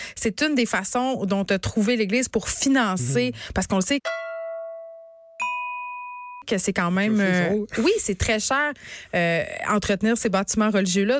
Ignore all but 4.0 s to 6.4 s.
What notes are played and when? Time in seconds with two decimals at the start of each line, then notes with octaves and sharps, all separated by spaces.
4.05 E5 C#6 F6
5.40 B5 D#7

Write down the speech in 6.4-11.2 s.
que c'est quand même... Mhm. Euh, oui, c'est très cher euh, entretenir ces bâtiments religieux-là.